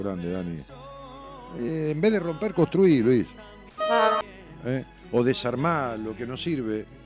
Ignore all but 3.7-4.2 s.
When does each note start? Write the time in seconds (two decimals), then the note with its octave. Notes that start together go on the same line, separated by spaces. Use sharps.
3.79 D#5
3.89 A#3
3.98 A3